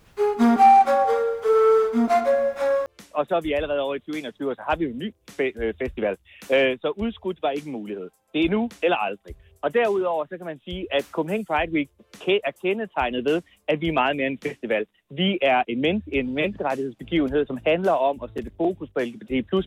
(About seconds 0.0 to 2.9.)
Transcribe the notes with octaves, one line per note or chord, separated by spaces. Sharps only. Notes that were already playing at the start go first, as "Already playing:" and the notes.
G#4
A#3
G5
C#5
A#4
A4
A#3
F5
C#5
C#5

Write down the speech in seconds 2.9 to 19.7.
og så er vi allerede over i 2021, og så har vi jo en ny fe- øh, festival. Øh, så udskudt var ikke en mulighed. Det er nu eller aldrig. Og derudover så kan man sige, at Copenhagen Pride Week er kendetegnet ved, at vi er meget mere end en festival. Vi er en, men- en menneskerettighedsbegivenhed, som handler om at sætte fokus på LGBT plus